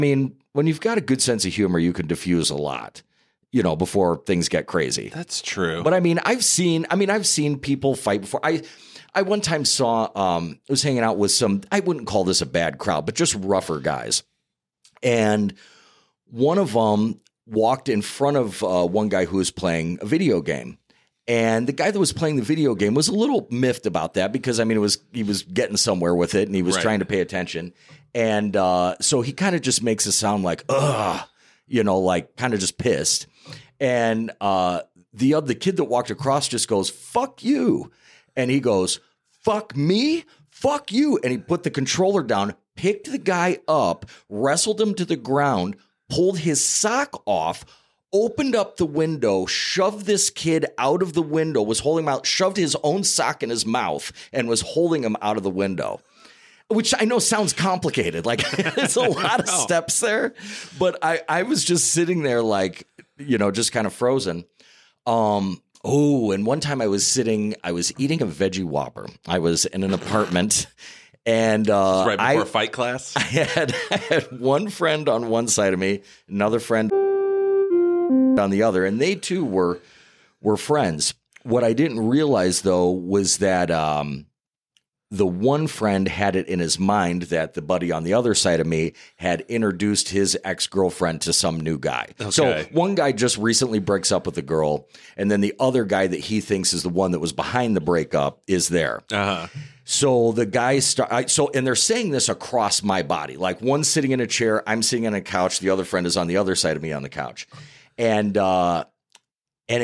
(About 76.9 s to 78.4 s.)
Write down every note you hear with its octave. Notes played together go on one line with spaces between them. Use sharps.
G4
F4
C4